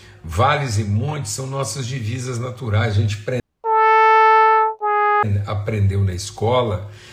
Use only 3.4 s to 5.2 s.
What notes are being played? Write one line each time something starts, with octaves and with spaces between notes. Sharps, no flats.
A4
G#4